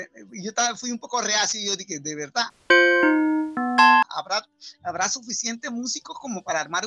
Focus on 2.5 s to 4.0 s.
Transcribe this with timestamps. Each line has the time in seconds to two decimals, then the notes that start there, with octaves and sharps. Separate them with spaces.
2.70 F4 C5 G6 C#7
3.03 D#4
3.57 B3
3.78 A5 C6 G#6